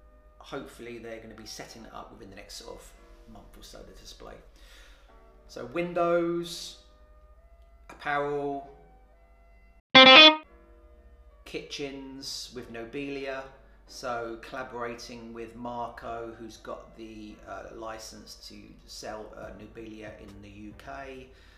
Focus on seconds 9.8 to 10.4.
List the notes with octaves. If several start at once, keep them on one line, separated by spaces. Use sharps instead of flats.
C4
C4
D#4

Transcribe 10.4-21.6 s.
kitchens with Nobilia. So collaborating with Marco, who's got the uh, license to sell uh, in the UK,